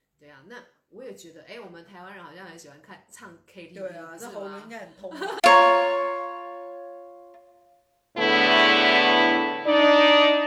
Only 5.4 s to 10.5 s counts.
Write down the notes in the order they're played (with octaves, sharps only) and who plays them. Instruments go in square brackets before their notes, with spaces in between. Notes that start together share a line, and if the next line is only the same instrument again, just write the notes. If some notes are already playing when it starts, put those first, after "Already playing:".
[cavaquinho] F4 C#5 A#5
[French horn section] E2 A2 D3 A3 B3 E4
D4 D#4 D5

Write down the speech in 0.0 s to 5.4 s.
对啊，那我也觉得，哎，我们台湾人好像很喜欢看唱 KTV，对啊，这喉咙应该很痛。